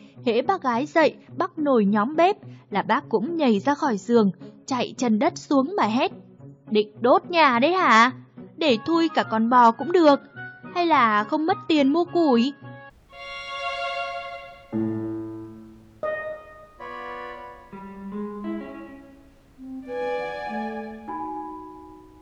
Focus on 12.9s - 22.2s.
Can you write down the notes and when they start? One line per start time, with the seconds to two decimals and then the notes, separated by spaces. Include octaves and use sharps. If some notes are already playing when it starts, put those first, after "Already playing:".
13.13 C#5 F5
14.72 A2
16.03 D#5
16.79 B3 F4 C#5 D5 B5
17.73 G3
18.12 G#3
18.44 E4
18.61 C#4
19.58 C4
19.87 B4 D5 G#5
20.19 F#5
20.49 A3
21.08 D#4 F#4 G#5 B5